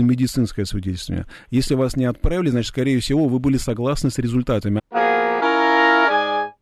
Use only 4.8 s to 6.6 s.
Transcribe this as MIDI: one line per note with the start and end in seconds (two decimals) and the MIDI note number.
4.93 5.38 53
4.93 5.38 58
4.93 5.38 59
4.93 5.38 66
4.93 5.38 68
4.93 5.38 70
5.40 6.05 61
5.40 6.05 64
5.40 6.05 65
5.40 6.05 70
6.08 6.43 44
6.08 6.43 68
6.08 6.43 74
6.08 6.43 80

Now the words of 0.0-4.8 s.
медицинское свидетельство. Если вас не отправили, значит, скорее всего, вы были согласны с результатами.